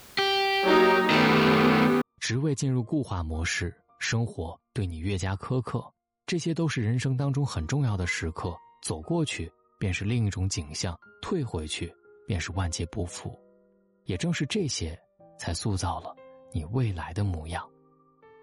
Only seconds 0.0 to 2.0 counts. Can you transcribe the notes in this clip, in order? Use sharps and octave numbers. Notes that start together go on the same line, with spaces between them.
G4
F#3 A#3 D#4
D#3 A3 B3 C#4 G4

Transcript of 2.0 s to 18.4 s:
职位进入固化模式，生活对你越加苛刻，这些都是人生当中很重要的时刻。走过去便是另一种景象，退回去便是万劫不复。也正是这些，才塑造了你未来的模样。